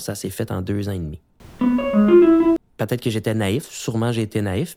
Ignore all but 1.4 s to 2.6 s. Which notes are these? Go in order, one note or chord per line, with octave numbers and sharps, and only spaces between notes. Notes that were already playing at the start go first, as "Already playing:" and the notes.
B3
C#5
G#3
F4
E4
E4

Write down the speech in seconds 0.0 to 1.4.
Ça s'est fait en deux ans et demi.